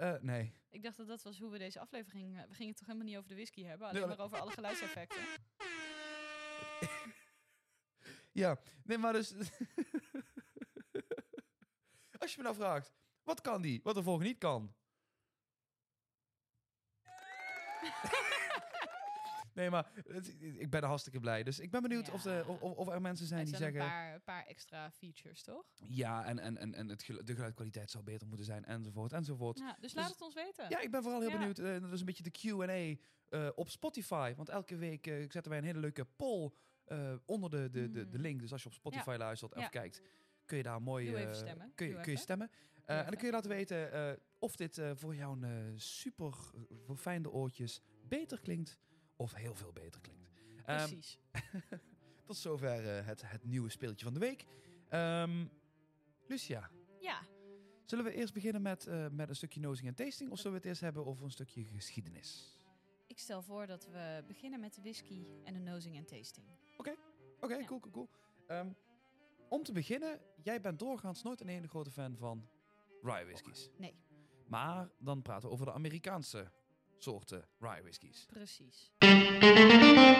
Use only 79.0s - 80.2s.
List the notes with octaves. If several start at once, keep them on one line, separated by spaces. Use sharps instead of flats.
G3
G#3
A3
A#3
D4
C4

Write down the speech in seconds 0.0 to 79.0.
eh, nee, Ik dacht dat dat was hoe we deze aflevering... eh, We gingen het toch helemaal niet over de whisky hebben? Alleen Nee, maar over alle geluidseffecten. Ja, nee, maar dus... Als je me nou vraagt, wat kan die, wat de volgende niet kan? nee, maar het- ik ben hartstikke blij. Dus ik ben benieuwd Ja. of, de, of, of er mensen zijn Er die zeggen... een paar, een paar extra features, toch? Ja, en, en, en, en het de geluidkwaliteit zou beter moeten zijn, enzovoort, enzovoort. Ja, dus laat het ons weten. Ja, ik ben vooral heel benieuwd. eh, dat is een beetje de Q&A eh, op Spotify. Want elke week eh, zetten wij een hele leuke poll onder de, de, de, de Mm. link. Dus als je op Spotify luistert Ja. kijkt, kun je daar mooi... Stemmen. Kun je, kun je stemmen. En dan kun je laten weten of dit voor jou een eh, super eh, verfijnde oortjes beter klinkt of heel veel beter klinkt. Ehm, Precies. tot zover eh, het, het nieuwe speeltje van de week. Ehm, Lucia, ja, zullen we eerst beginnen met, eh, met een stukje nosing en tasting? Of zullen we het eerst hebben over een stukje geschiedenis? ik stel voor dat we beginnen met de whisky en de nosing en tasting. Oké, Ja. cool, cool, cool. Ehm, om te beginnen, jij bent doorgaans nooit een hele grote fan van rye whiskies. Nee, Maar dan praten we over de Amerikaanse soorten rye whiskies. precies.